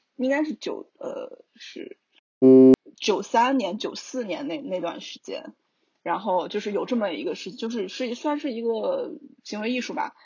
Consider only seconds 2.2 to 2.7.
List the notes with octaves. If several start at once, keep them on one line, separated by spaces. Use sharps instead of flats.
C3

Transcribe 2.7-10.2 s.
九三年九四年那那段时间，然后就是有这么一个事，就是是算是一个行为艺术吧。